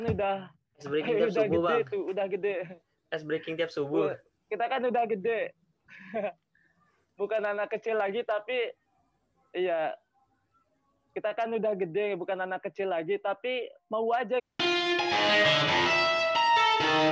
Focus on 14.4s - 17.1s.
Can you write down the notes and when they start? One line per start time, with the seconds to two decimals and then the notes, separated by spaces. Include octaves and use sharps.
14.60 F4
14.99 G#5
15.12 G#2
15.28 G#3
15.45 D3
15.68 F2
15.86 E5
16.36 A#5
16.56 A4
16.80 D#3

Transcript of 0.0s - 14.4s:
udah S breaking tiap udah subuh gede bang. tuh, udah gede. S breaking tiap subuh. Kita kan udah gede. Bukan anak kecil lagi tapi iya kita kan udah gede bukan anak kecil lagi tapi mau aja